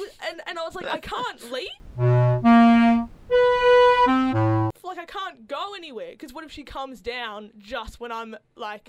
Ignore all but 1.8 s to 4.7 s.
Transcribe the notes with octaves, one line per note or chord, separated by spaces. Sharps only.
B2
A#3
B4
C4
A2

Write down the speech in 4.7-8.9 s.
Like I can't go anywhere because what if she comes down just when I'm like